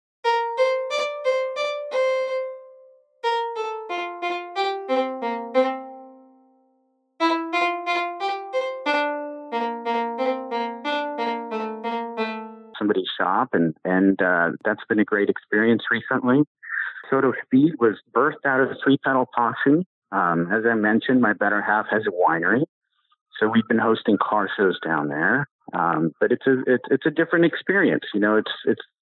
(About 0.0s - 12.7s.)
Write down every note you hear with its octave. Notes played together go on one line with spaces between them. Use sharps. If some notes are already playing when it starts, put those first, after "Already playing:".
A#4
C5
D5
C5
D5
C5
A#4
A4
F4
F4
G4
C4
A#3
C4
E4
F4
F4
G4
C5
D4
A#3
A#3
C4
A#3
D4
A#3
A3
A#3
A3